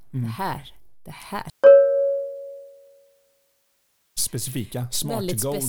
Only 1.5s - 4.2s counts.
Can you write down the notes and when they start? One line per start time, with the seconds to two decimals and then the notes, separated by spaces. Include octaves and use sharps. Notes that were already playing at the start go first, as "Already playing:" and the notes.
1.64 A#4 C#5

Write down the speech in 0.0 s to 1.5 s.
Mm. Det här, det här.